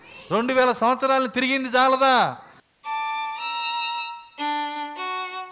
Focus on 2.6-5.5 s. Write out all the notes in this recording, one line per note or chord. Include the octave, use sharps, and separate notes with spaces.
A5 D6
A#5 E6
D4
F#4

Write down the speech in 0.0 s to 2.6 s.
రెండు వేల సంవత్సరాలు తిరిగింది చాలదా?